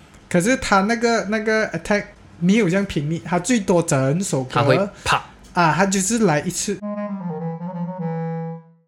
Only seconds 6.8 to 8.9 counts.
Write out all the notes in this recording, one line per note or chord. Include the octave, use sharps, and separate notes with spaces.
G#3
G#3
G3
F3
D#3
E3
F3
F#3
F3
F#3
E3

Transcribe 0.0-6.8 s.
可是它那个那个 attack 没有这样频密，它最多整首歌。它会啪，啊，它就是来一次。